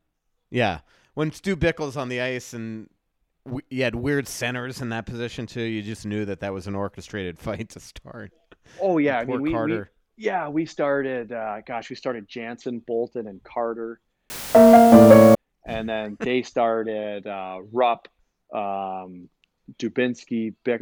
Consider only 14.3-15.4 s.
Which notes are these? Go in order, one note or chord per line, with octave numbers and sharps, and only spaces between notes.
A#3 E5
F5
A2 D5
C#5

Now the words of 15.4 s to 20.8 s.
and then they started uh, Rupp, um, Dubinsky, Bick.